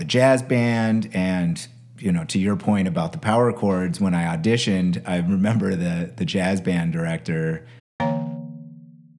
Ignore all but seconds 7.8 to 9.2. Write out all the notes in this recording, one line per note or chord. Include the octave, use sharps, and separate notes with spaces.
D3 E3 A#3 C#5 F5 A#5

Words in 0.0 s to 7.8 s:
jazz band and you know to your point about the power chords when I auditioned I remember the the jazz band director